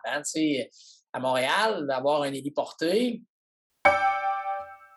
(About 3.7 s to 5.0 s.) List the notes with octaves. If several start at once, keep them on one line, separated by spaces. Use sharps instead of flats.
D5 G5 D6 E6 G6 C#7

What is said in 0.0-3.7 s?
Hein, à Montréal, d'avoir un héliporté